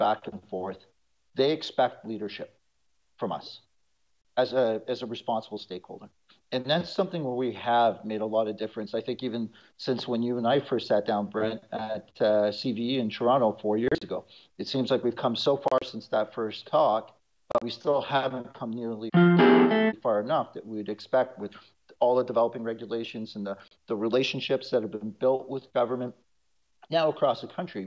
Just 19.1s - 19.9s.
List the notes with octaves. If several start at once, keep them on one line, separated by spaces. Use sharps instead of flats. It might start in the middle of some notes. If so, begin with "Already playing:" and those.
F3 F4
A3 B3 D4 E4 G4 G#4
A3